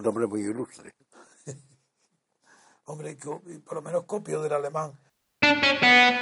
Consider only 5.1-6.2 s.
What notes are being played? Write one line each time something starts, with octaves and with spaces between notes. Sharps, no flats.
D4
C#4
B3